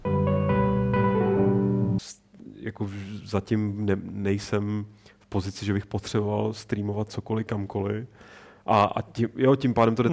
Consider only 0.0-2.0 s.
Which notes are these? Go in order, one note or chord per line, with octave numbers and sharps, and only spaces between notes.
F#2 D3 G3 B4
C#5
C#2 B2 G3 B4
A2 G3 B4
B4
A4
F#4
G4
E2 B2 G3 D4
A2 F#3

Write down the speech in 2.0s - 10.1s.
jako zatím ne, nejsem v pozici, že bych potřeboval streamovat cokoliv kamkoliv. A, a tím, jo, tím pádem to jde hmm.